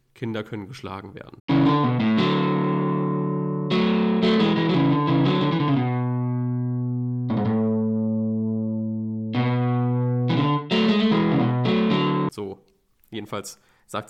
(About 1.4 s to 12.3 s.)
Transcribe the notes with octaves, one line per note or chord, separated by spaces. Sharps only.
C#3 E3
D3
B2
A2
D3 F#3
F#3 A3
F#3 A3
E3 G#3
E3 G#3
F#3
C#3 E3
D3
C#3 E3
D3 F#3
D3
E3
D3
C#3
B2
A2
G#2
A2
B2
E3
D3
F#3 A3
G#3
A3
E3 G#3
C#3
B2
F#3 A3
D3 F#3